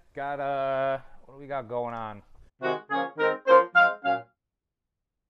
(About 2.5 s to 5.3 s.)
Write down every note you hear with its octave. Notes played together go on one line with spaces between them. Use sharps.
C3 D#3 G#3 F#4
C#3 F3 A#3 C#4 G#4
D#3 G#3 C4 A#4
F3 A#3 C#4 C5
F3 G#3 C4 F5
A#2 F#3 C#4 F5